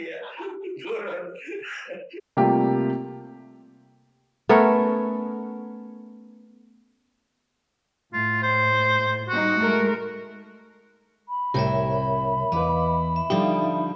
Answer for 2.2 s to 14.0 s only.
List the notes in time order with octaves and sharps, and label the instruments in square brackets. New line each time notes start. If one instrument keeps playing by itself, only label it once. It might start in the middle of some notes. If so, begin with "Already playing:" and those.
[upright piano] C3 G3 A3 A#3 F4 G4
[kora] A3 B3 C#4 A#4
[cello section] A2 [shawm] F4
[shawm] C5
[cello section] G3 D#4 [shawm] F#4
[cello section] G#3 A3 A#4
[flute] B5
[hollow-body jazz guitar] C2 G4 [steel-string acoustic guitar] A2 C3 E4 [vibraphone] A#4 C#5 E5
[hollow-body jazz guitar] E2 B4 [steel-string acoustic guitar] E4 [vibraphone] D#5 F5 D6
[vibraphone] E5
[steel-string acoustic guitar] D3 F3 G3 [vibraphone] D#4 E5 F5 [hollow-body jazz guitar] G4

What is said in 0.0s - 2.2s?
ya. Turun.